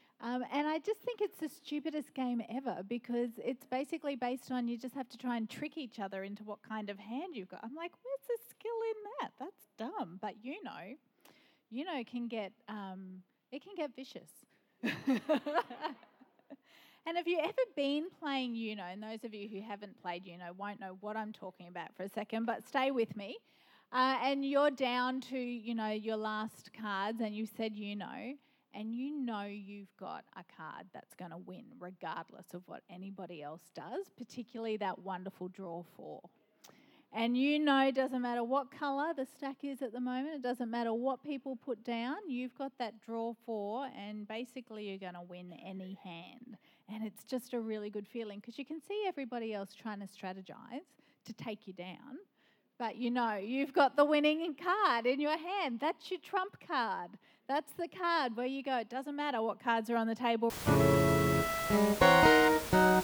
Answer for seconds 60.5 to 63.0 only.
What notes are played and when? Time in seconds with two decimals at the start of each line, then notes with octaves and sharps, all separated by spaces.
60.66 F2 A2 C#3 D4
60.79 E5
61.70 G3 G#3
62.01 E3 C4 C#5 F#5 A#5 C6
62.23 D#4 A#4
62.73 F#3 D#4 F#5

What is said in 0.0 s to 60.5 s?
um, and I just think it's the stupidest game ever because it's basically based on you just have to try and trick each other into what kind of hand you've got. I'm like, where's the skill in that? That's dumb. But you know, you know, can get um, it can get vicious. and have you ever been playing Uno? And those of you who haven't played Uno won't know what I'm talking about for a second, but stay with me. Uh, and you're down to you know your last cards, and you said you know, and you know you've got a card that's going to win regardless of what anybody else does, particularly that wonderful draw four. And you know, it doesn't matter what colour the stack is at the moment, it doesn't matter what people put down, you've got that draw four, and basically you're going to win any hand. And it's just a really good feeling because you can see everybody else trying to strategize to take you down. But you know, you've got the winning card in your hand. That's your trump card. That's the card where you go, it doesn't matter what cards are on the table